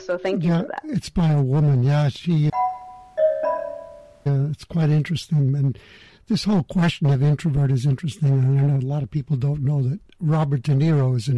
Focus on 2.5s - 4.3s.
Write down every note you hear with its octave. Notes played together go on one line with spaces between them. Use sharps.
F#5 B5
C#5 D#5
C#4 D5 E5 B5